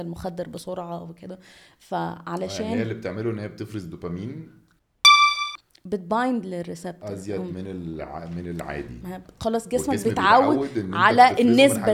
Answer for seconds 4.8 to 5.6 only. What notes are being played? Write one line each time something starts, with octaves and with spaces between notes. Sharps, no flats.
D6